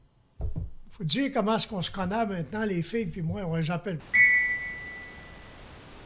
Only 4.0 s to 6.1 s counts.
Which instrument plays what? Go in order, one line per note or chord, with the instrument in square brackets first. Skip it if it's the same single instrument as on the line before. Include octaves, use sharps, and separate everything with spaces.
[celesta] B6 C#7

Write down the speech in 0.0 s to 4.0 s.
faut dire comment est-ce qu'on se connaît maintenant, les filles, puis moi, on les appelle.